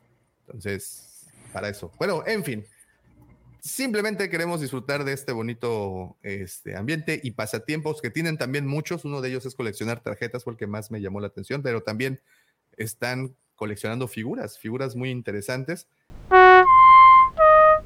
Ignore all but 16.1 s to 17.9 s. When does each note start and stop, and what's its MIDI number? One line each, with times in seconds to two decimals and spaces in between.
16.32 16.60 66
16.65 17.25 84
17.39 17.75 75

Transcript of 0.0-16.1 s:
Entonces, para eso. Bueno, en fin. Simplemente queremos disfrutar de este bonito este, ambiente y pasatiempos que tienen también muchos. Uno de ellos es coleccionar tarjetas, fue el que más me llamó la atención, pero también están coleccionando figuras, figuras muy interesantes.